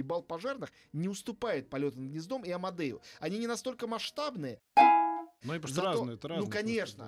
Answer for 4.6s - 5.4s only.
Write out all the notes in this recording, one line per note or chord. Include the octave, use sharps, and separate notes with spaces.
E4 F5 G#5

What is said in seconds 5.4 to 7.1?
Ну, и просто зато- разные, это разные Ну, конечно.